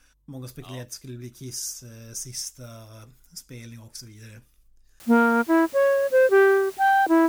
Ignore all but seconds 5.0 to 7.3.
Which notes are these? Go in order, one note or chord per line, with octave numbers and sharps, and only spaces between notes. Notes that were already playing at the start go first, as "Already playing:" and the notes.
A#3
E4
C#5
C5
G4
G5
E4